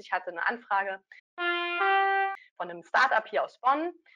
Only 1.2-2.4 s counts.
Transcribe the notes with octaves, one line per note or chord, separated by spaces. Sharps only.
F4
G4